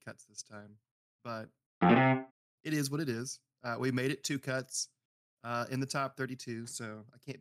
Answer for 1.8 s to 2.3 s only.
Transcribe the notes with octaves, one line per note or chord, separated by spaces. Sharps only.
F2
A#2
C3